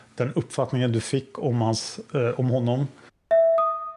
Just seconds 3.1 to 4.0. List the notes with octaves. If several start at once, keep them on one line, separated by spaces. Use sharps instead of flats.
E5
D#6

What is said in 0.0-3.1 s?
Den uppfattningen du fick om, hans, eh, om honom?